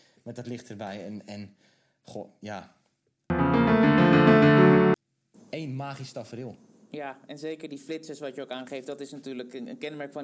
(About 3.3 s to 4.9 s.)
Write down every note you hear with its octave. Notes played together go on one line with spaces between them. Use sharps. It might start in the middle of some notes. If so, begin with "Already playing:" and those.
Already playing: E2 F3
C#3
A#3
A3
D3
F3
D3
A3
D3
F#3
D3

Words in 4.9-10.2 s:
één magisch tafereel. Ja, en zeker die flitsers wat je ook aangeeft, dat is natuurlijk een, kenmerk van